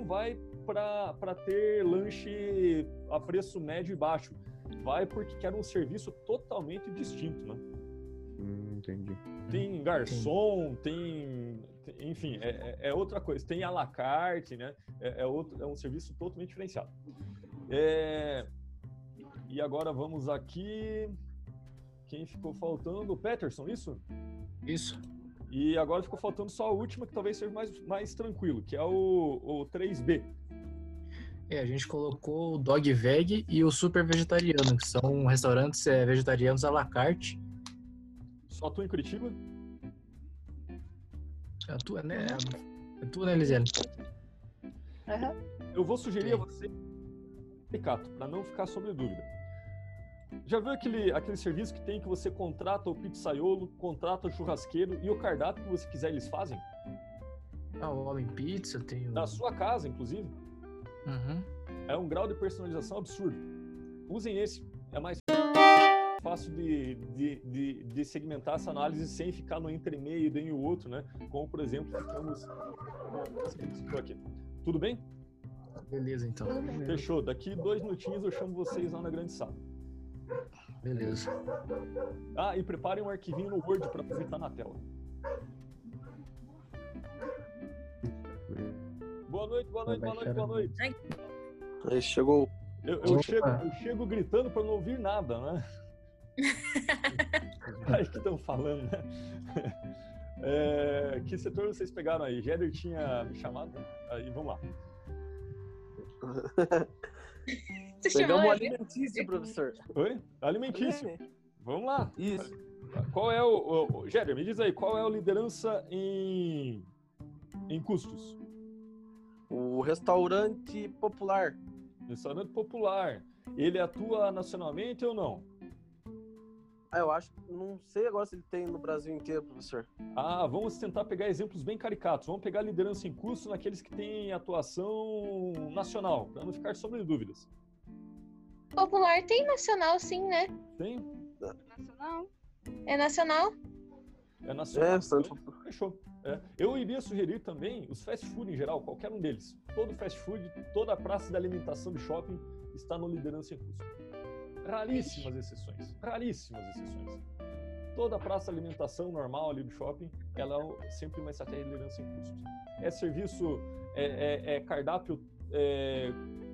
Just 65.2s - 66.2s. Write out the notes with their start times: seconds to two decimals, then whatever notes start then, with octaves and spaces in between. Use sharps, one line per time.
65.28 D4 D#4
65.55 D#4 G4
65.77 D5